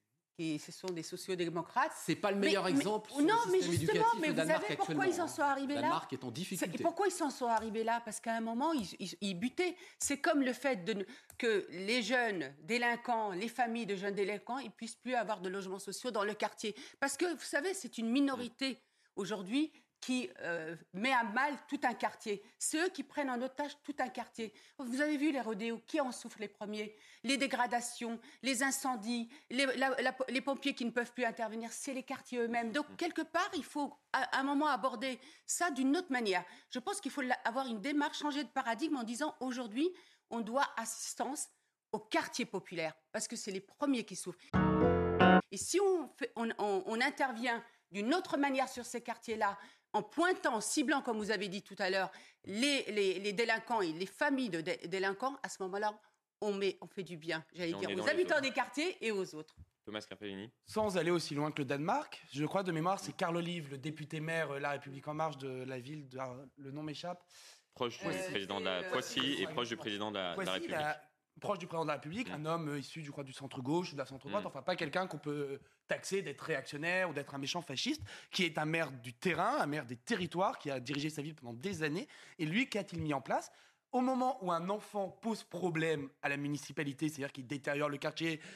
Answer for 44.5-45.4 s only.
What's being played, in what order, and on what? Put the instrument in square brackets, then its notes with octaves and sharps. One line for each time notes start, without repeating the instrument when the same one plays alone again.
[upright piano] D#1 B1 F#6 [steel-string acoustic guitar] F#3 D#4 [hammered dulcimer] A4 C#5
[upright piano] F1 F2 [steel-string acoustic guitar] F4 B4
[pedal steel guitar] F#3 [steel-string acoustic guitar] C#4 D#4 C5 [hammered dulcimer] F4 F5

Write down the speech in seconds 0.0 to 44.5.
Et ce sont des sociodémocrates. C'est pas le meilleur exemple. non, mais justement, mais vous savez pourquoi ils en sont arrivés là? Danemark est en difficulté. Pourquoi ils en sont arrivés là? Parce qu'à un moment, ils, ils, butaient. C'est comme le fait de, que les jeunes délinquants, les familles de jeunes délinquants, ils puissent plus avoir de logements sociaux dans le quartier. Parce que vous savez, c'est une minorité aujourd'hui qui euh, met à mal tout un quartier. C'est eux qui prennent en otage tout un quartier. Vous avez vu les rodéos, qui en souffrent les premiers? Les dégradations, les incendies, les, pompiers qui ne peuvent plus intervenir, c'est les quartiers eux-mêmes. Donc, quelque part, il faut à un moment aborder ça d'une autre manière. Je pense qu'il faut avoir une démarche, changer de paradigme en disant aujourd'hui, on doit assistance aux quartiers populaires, parce que c'est les premiers qui souffrent.